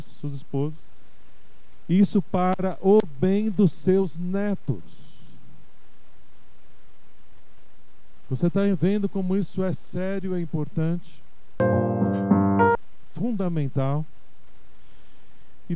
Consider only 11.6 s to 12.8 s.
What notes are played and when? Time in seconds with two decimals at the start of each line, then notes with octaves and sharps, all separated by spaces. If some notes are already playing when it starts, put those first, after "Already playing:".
Already playing: G2 A#2 C5
11.72 A#2
12.01 G2
12.31 G2
12.59 A#4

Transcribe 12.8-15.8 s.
fundamental. E